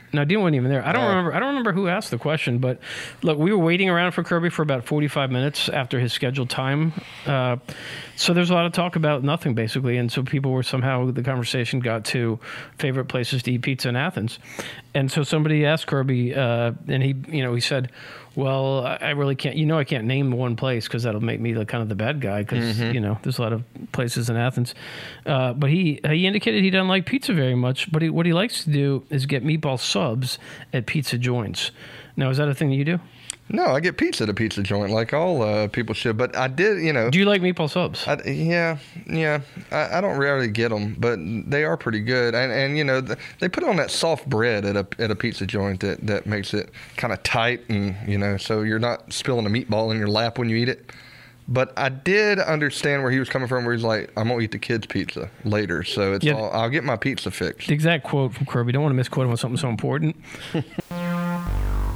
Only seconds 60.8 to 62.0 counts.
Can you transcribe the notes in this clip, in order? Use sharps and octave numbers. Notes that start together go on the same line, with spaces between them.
F3
G1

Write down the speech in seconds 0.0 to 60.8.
No, Dean wasn't even there. I don't Oh. remember. I don't remember who asked the question, but look, we were waiting around for Kirby for about forty-five minutes after his scheduled time. Uh, so there's a lot of talk about nothing basically, and so people were somehow the conversation got to favorite places to eat pizza in Athens, and so somebody asked Kirby, uh, and he, you know, he said, "Well, I really can't. You know, I can't name one place because that'll make me the kind of the bad guy because you know there's a lot of places in Athens." Uh, but he he indicated he doesn't like pizza very much, but he, what he likes to do is get meatball subs at pizza joints. Now, is that a thing that you do? No, I get pizza at a pizza joint like all uh, people should. But I did, you know. Do you like meatball subs? I, yeah, yeah. I, I don't rarely get them, but they are pretty good. And and you know th- they put on that soft bread at a at a pizza joint that that makes it kind of tight and you know so you're not spilling a meatball in your lap when you eat it. But I did understand where he was coming from, where he's like, "I'm gonna eat the kids' pizza later, so it's Yeah. all, I'll get my pizza fixed." The exact quote from Kirby. Don't want to misquote him on something so important.